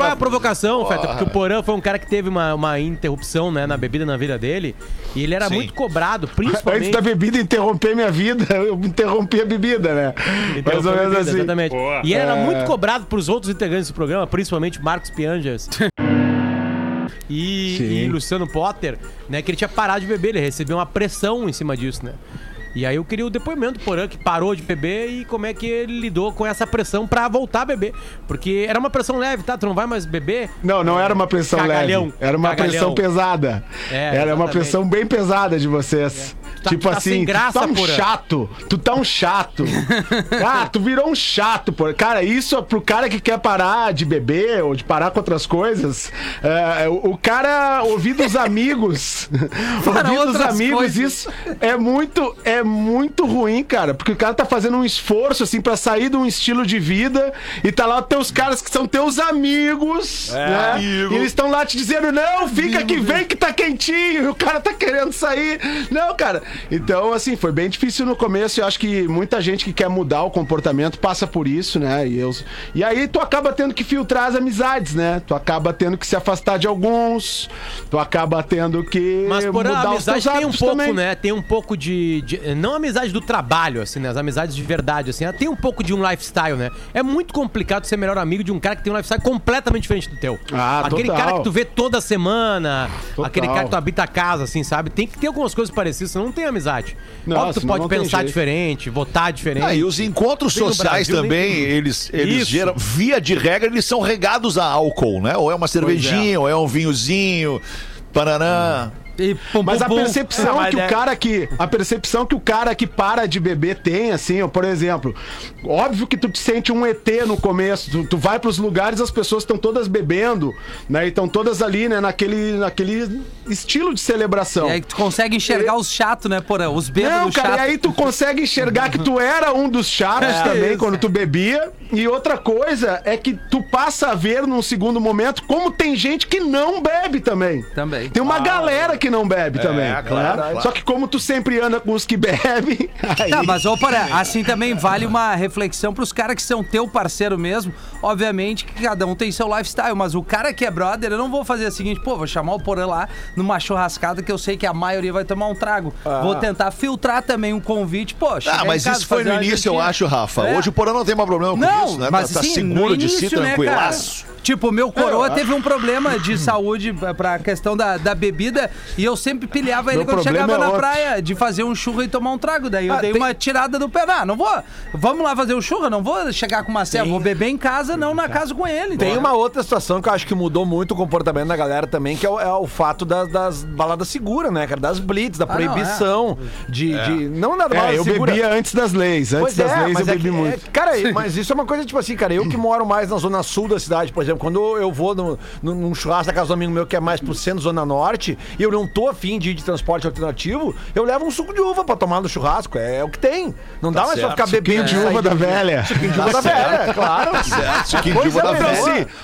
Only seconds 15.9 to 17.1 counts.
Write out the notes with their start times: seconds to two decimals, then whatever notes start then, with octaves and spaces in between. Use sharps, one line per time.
15.99 E2 G#2 C#3 F#3 G#3 A#3 B3 D4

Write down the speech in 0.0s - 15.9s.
vai a provocação, Feta, porque o Porã foi um cara que teve uma, uma interrupção né, na bebida na vida dele. E ele era Sim. muito cobrado, Antes principalmente. da bebida interromper minha vida, eu interrompi a bebida, né? Então, Mais ou foi menos bebida, assim. Exatamente. Boa. E ele era É. muito cobrado pros outros integrantes do programa, principalmente Marcos Pianjas